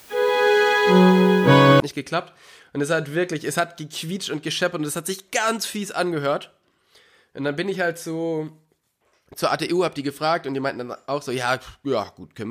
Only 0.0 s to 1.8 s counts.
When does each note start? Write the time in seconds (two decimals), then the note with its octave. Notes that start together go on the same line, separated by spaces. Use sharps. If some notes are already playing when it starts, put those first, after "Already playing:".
0.13 G#4 B4 G#5
0.87 F#3
1.45 C#3 D#4 B4 C#5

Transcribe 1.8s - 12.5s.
nicht geklappt und es hat wirklich, es hat gequietscht und gescheppert und es hat sich ganz fies angehört. Und dann bin ich halt so zur ATU, hab die gefragt und die meinten dann auch so, ja, ja, gut, können